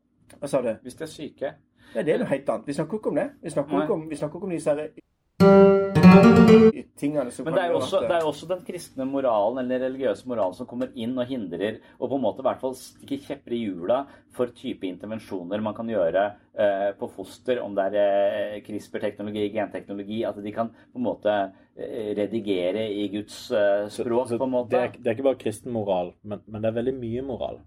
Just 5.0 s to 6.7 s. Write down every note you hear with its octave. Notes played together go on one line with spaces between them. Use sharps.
G3
D#3
F#3
G3
A#3
A#3
A3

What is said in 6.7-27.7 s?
tingene som Men det er, jo også, at- det er jo også den kristne moralen eller religiøse moralen som kommer inn og hindrer, og på en måte i hvert fall stikker kjepper i hjula for type intervensjoner man kan gjøre eh, på foster, om det er eh, CRISPR-teknologi, genteknologi, at de kan på en måte eh, redigere i Guds eh, språk, Så på en måte. Det, er, det er ikke bare kristen moral, men, men det er veldig mye moral.